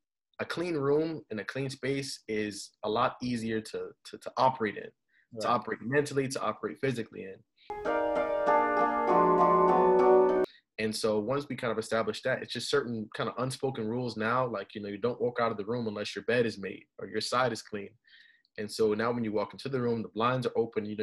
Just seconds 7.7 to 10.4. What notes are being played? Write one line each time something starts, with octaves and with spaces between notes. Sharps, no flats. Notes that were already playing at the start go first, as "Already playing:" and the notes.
Already playing: G#4
D#4 A#4 D5 F5
D#4 A#4 D5 F5
A#3 D4 G#4
A#3 D4 G#4
F3 G#3 D4 F#4
F3 G#3 D4 F#4
F#3 B3 D4
F#3 B3 D4
D#4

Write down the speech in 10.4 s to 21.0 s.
And so once we kind of establish that, it's just certain kind of unspoken rules now, like you know, you don't walk out of the room unless your bed is made or your side is clean. And so now when you walk into the room, the blinds are open, you know,